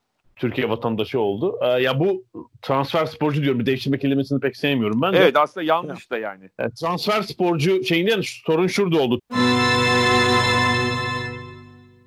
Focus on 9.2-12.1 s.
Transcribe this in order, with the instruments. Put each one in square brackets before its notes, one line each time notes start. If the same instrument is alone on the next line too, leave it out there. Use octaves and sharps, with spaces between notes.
[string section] G1 B2 B3 C6 E6 A6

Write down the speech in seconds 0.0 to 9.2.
Türkiye vatandaşı oldu. Ee, ya bu transfer sporcu diyorum. Bir değiştirme kelimesini pek sevmiyorum ben de. Evet aslında yanlış da yani. yani transfer sporcu şeyinden sorun şurada oldu